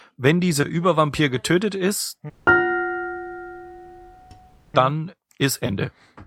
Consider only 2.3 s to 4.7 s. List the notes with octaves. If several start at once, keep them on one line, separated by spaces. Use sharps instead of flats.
F4 F#5 F6 F#6 A#6